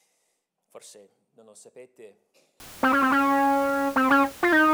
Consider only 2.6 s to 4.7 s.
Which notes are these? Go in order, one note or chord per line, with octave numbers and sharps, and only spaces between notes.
C4
C#4
C4
C#4
C4
C#4
F4
D#4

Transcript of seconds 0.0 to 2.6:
forse non lo sapete,